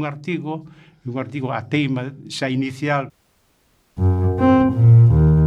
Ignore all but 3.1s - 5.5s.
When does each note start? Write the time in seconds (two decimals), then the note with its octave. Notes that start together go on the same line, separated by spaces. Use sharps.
3.98 F#2
4.38 C4
4.73 A#2
5.12 D#2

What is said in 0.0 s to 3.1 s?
artigo un artigo a teima xa inicial